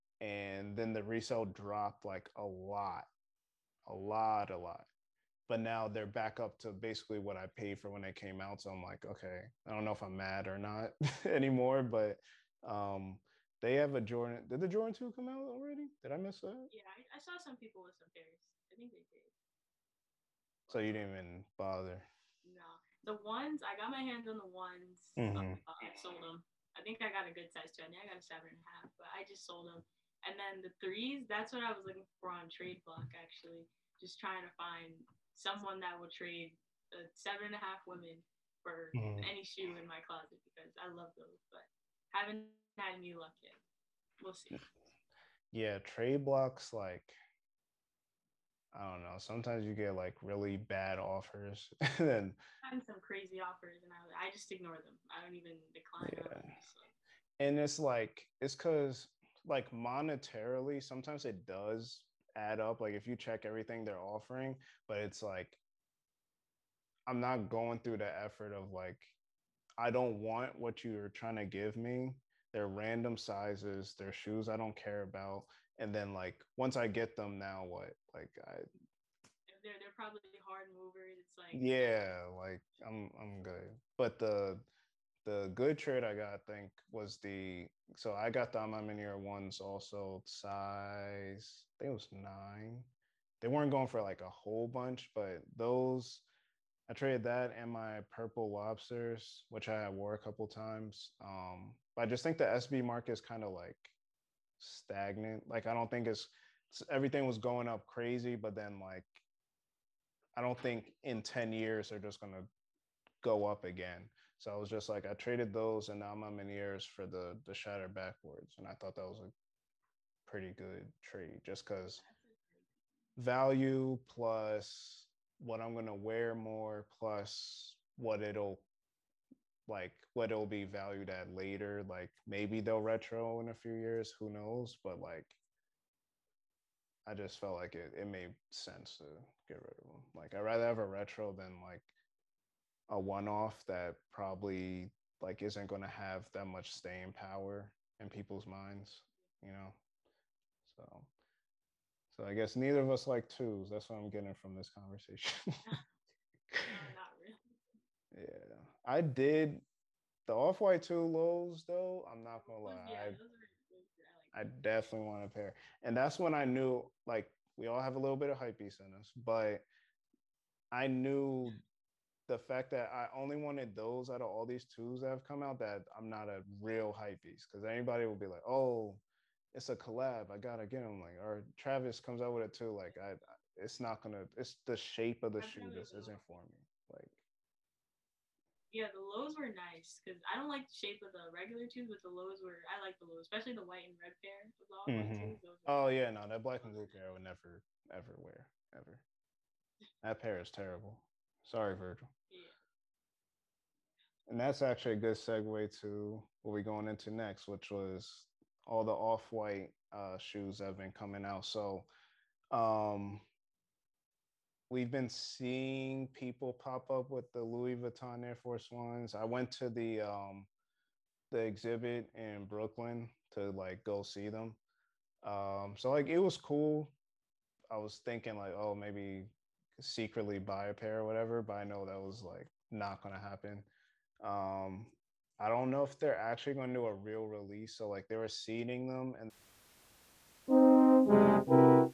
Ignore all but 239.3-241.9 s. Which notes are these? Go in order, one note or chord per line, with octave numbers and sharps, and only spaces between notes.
C4 D#4 C5
F#1 C3 G3 G#3
C3 E4 F#4 A#4 B4 G5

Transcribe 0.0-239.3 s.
and then the resale dropped like a lot, a lot, a lot. But now they're back up to basically what I paid for when they came out. So I'm like, okay, I don't know if I'm mad or not anymore, but um, they have a Jordan. Did the Jordan 2 come out already? Did I miss that? Yeah, I, I saw some people with some pairs. I think they did. So you didn't even bother? No. The ones, I got my hands on the ones. Mm-hmm. Um, I sold them. I think I got a good size two. I think I got a seven and a half, but I just sold them. And then the threes, that's what I was looking for on trade block actually. Just trying to find someone that will trade a seven and a half women for mm. any shoe in my closet because I love those, but haven't had any luck yet. We'll see. Yeah, trade blocks like I don't know. Sometimes you get like really bad offers, and then having some crazy offers, and I, I just ignore them. I don't even decline yeah. them. So. And it's like it's because like monetarily, sometimes it does add up. Like if you check everything they're offering, but it's like I'm not going through the effort of like I don't want what you're trying to give me. They're random sizes, they're shoes I don't care about. And then like once I get them now what? Like I they're they're probably hard movers. It's like yeah, like I'm I'm good. But the the good trade I got, I think, was the so I got the in ones also size, I think it was nine. They weren't going for like a whole bunch, but those I traded that and my purple lobsters, which I wore a couple times. Um, but I just think the SB market is kind of like stagnant. Like I don't think it's everything was going up crazy, but then like I don't think in 10 years they're just gonna go up again. So I was just like I traded those and now I'm in years for the the shatter backboards. And I thought that was a pretty good trade just because value plus what I'm gonna wear more plus what it'll like what it'll be valued at later. Like maybe they'll retro in a few years, who knows? But like I just felt like it, it made sense to get rid of them. Like I'd rather have a retro than like a one-off that probably like isn't going to have that much staying power in people's minds, you know. So so I guess neither of us like twos. That's what I'm getting from this conversation. not really. Yeah. I did the off-white two lows though. I'm not gonna lie. Yeah, I, I definitely want a pair. And that's when I knew like we all have a little bit of hype beast in us, but I knew the fact that I only wanted those out of all these twos that have come out that I'm not a real hype beast because anybody will be like, oh, it's a collab. I gotta get them. Like, or Travis comes out with it too. Like, I, it's not gonna. It's the shape of the shoe just isn't for me. Like, yeah, the lows were nice because I don't like the shape of the regular twos, but the lows were. I like the lows, especially the white and red pair. Mm-hmm. Oh yeah, no, that black and blue pair I would never ever wear ever. That pair is terrible. Sorry, Virgil. Yeah. And that's actually a good segue to what we're going into next, which was all the off-white uh, shoes that have been coming out. So um, we've been seeing people pop up with the Louis Vuitton Air Force Ones. I went to the um, the exhibit in Brooklyn to like go see them. Um, so like it was cool. I was thinking like, oh, maybe secretly buy a pair or whatever, but I know that was like not gonna happen. Um, I don't know if they're actually gonna do a real release. So like they were seeding them, and